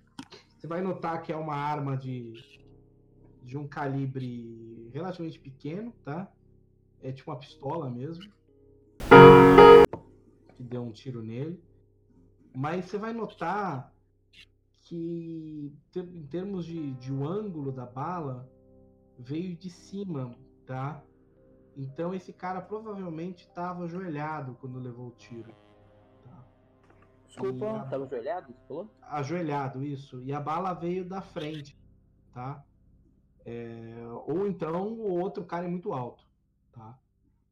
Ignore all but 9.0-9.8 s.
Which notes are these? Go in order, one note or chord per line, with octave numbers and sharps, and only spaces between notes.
C#3 F#3 G#4 A#4
G#4 A#4